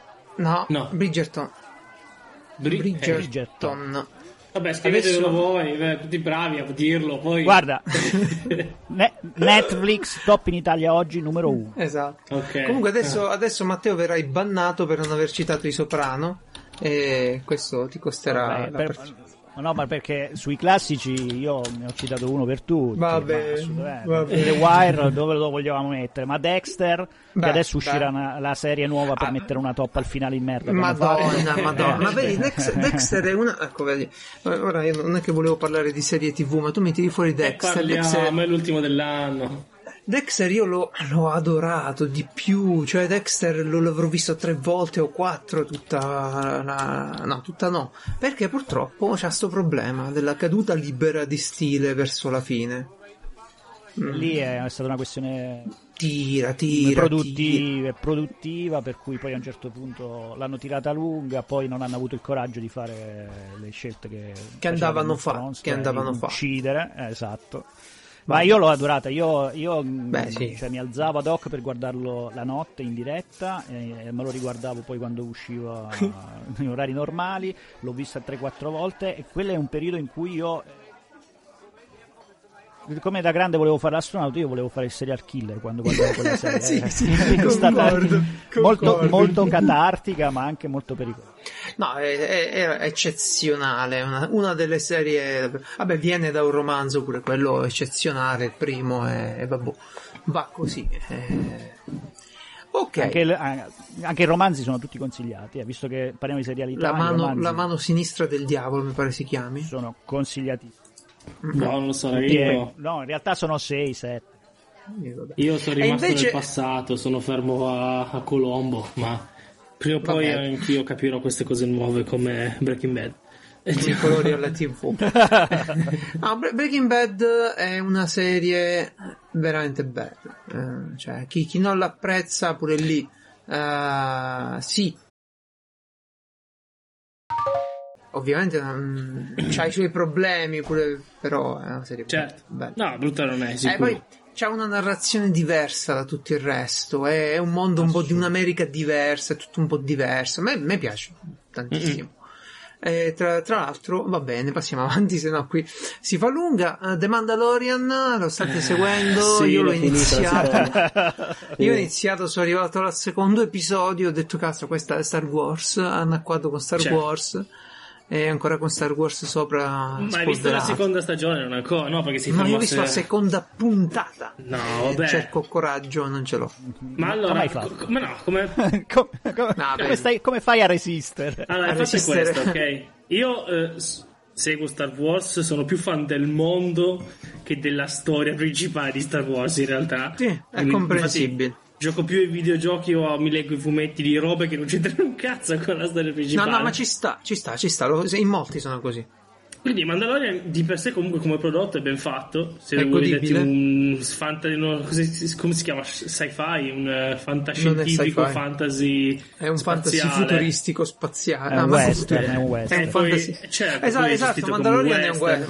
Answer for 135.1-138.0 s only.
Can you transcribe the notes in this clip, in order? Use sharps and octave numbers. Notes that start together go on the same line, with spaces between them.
A#5
D6
C#5
F5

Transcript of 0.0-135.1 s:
No, no. Bridgerton. Bri- Bridgerton. Bridgerton. Vabbè, scrivetelo Adesso... voi, tutti bravi a dirlo. Poi... Guarda, Netflix top in Italia oggi numero uno. Esatto. Okay. Comunque adesso, adesso Matteo verrai bannato per non aver citato i Soprano e questo ti costerà Vabbè, per, No, ma perché sui classici io ne ho citato uno per tutti. Vabbè, vabbè. The Wire dove lo vogliamo mettere? Ma Dexter, Beh, che adesso beh. uscirà una- la serie nuova per Ah, mettere una toppa al finale in merda. Madonna, madonna. Ma vedi, Dex- Dexter è una. Ecco, vedi. Ora io non è che volevo parlare di serie TV, ma tu mi tiri fuori Dexter. Dexter, parliamo, è l'ultimo dell'anno. Dexter io l'ho, l'ho adorato di più. Cioè, Dexter lo l'avrò visto tre volte o quattro. Tutta la. No, tutta no. Perché purtroppo c'ha sto problema della caduta libera di stile verso la fine. Lì è stata una questione Tira, tira. tira. produttiva, produttiva, per cui poi a un certo punto l'hanno tirata lunga, poi non hanno avuto il coraggio di fare le scelte che, Che andavano faceva fa- Game of Thrones, che andavano di fa. uccidere, eh, esatto. Ma io l'ho adorata, io, io, Beh, mh, sì. cioè, mi alzavo ad hoc per guardarlo la notte in diretta e, e me lo riguardavo poi quando usciva in orari normali, l'ho vista 3-4 volte e quello è un periodo in cui io come da grande volevo fare l'astronauta, io volevo fare il serial killer quando guardavo quella serie. Sì, eh. sì, è stata concordo, molto, concordo. molto catartica, ma anche molto pericolosa. No, è, è- è eccezionale. Una, una delle serie. Vabbè, viene da un romanzo pure quello eccezionale. Il primo e, vabbè, va così. eh. Ok. Anche, il- ah, anche i romanzi sono tutti consigliati, eh, visto che parliamo di serialità. la, mano, romanzi la mano sinistra del diavolo, mi pare si chiami. sono consigliati. No, non lo so, Tutti, eh, io, no, in realtà sono 6, 7. Eh, io sono E rimasto invece- nel passato, sono fermo a, a Colombo, ma prima o poi Vabbè. anch'io capirò queste cose nuove come Breaking Bad. i colori alla TV. No, Bre- Breaking Bad è una serie veramente bella. Eh, cioè, chi, chi non l'apprezza pure lì, eh, sì,